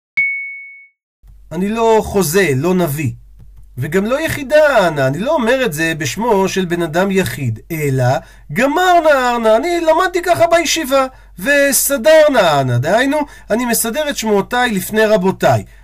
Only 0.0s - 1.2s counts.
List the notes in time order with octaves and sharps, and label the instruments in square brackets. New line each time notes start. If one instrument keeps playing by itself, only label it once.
[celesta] C#7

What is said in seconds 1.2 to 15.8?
אני לא חוזה, לא נביא. וגם לא יחידה אנא, אני לא אומר את זה בשמו של בן אדם יחיד, אלא גמרנה ארנה, אני למדתי ככה בישיבה, וסדרנה אנא, דהיינו, אני מסדר את שמועותיי לפני רבותיי.